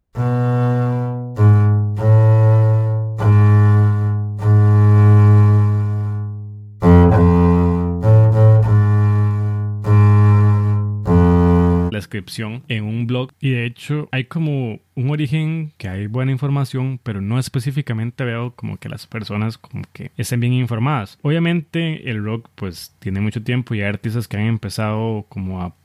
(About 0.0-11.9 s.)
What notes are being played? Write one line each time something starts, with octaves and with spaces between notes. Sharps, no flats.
B2
G#2
A2
G#2
G#2
F2
F2
A2
A2
G#2
G#2
F2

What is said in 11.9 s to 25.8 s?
la descripción en un blog y de hecho hay como un origen que hay buena información, pero no específicamente veo como que las personas como que estén bien informadas. Obviamente el rock pues tiene mucho tiempo y hay artistas que han empezado como a